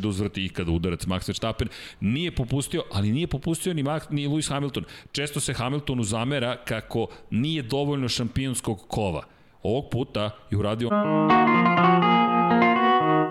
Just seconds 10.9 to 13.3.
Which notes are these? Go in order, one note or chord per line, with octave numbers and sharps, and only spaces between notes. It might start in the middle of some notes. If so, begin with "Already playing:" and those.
Already playing: G#3
D#3
A#3 F#4
F4
F3
F4
F3 F4
F#4
A#3 G#4
F3
A#3
F4
B3 F#4
D#3